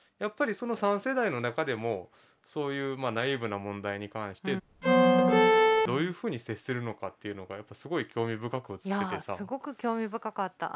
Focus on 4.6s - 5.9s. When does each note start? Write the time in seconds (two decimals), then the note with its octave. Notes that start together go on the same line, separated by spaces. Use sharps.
4.84 F3 F#3 B3 C5
5.30 A4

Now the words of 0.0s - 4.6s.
やっぱりその3世代の中でも そういうまあナイーブな問題に関してうん。